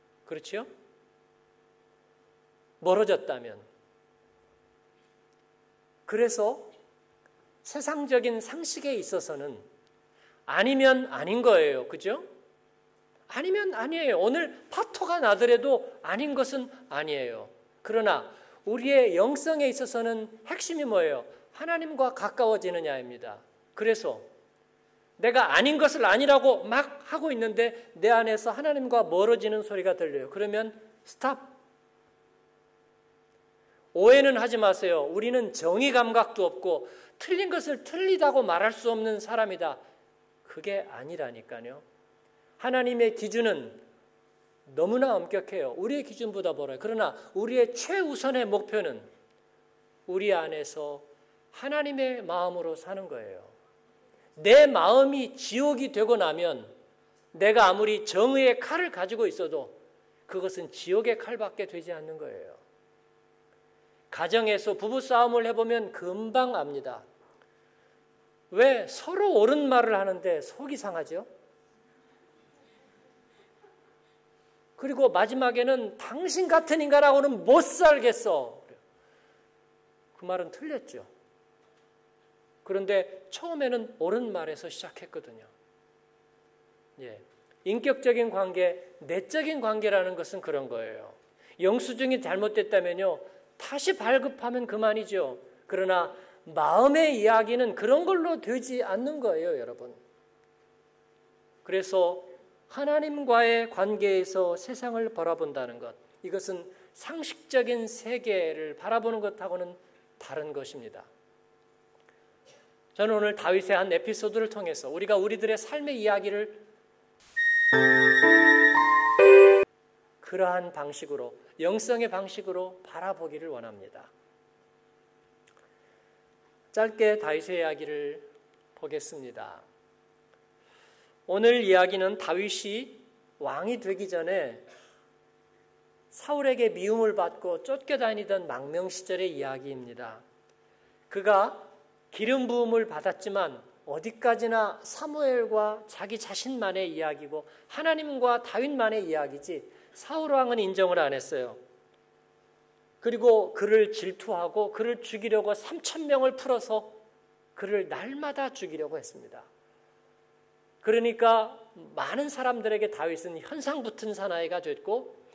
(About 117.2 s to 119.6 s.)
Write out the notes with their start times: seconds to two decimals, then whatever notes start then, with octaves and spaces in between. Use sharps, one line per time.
117.37 A#6
117.72 C3 A4 G6 A6
118.22 D4 E4 A4
118.75 A#5 C6
119.19 G4 B4 C5 D5 D#7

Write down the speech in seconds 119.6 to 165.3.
그러한 방식으로, 영성의 방식으로 바라보기를 원합니다. 짧게 다윗의 이야기를 보겠습니다. 오늘 이야기는 다윗이 왕이 되기 전에 사울에게 미움을 받고 쫓겨다니던 망명 시절의 이야기입니다. 그가 기름 부음을 받았지만 어디까지나 사무엘과 자기 자신만의 이야기고 하나님과 다윗만의 이야기지 사울 왕은 인정을 안 했어요. 그리고 그를 질투하고 그를 죽이려고 3천 명을 풀어서 그를 날마다 죽이려고 했습니다. 그러니까 많은 사람들에게 다윗은 현상 붙은 사나이가 됐고